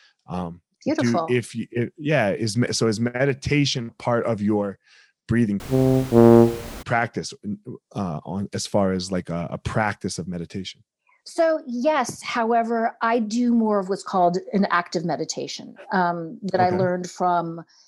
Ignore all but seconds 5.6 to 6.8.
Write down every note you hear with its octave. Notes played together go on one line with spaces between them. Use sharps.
C3
A#2